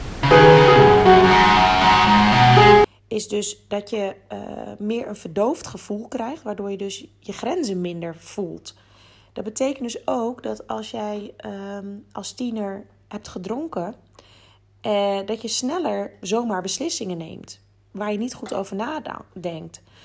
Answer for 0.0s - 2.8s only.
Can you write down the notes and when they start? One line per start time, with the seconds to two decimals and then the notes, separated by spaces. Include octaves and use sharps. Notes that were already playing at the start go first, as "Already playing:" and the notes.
0.23 C#3
0.31 D#3 G#4 B4
0.56 C#3
0.68 G#4
0.81 F#2
1.05 F#2 F#4
1.24 F#2
1.31 G#2
1.56 F#2
1.81 G#2
2.07 G#2
2.32 B2
2.57 G#3 G#4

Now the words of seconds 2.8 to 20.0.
is dus dat je uh, meer een verdoofd gevoel krijgt, waardoor je dus je grenzen minder voelt. Dat betekent dus ook dat als jij um, als tiener hebt gedronken, uh, dat je sneller zomaar beslissingen neemt, waar je niet goed over nadenkt.